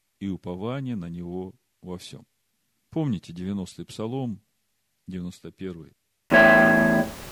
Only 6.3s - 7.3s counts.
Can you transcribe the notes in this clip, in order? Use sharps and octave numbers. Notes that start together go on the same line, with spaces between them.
E2 A2 C#5 E5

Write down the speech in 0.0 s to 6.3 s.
и упование на Него во всем. Помните 90-й псалом, 91-й